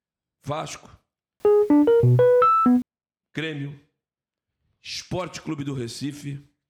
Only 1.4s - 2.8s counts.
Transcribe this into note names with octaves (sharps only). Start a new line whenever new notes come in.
G#4
D4
A#4
B2
B4
E6
B3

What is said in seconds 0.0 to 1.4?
Vasco,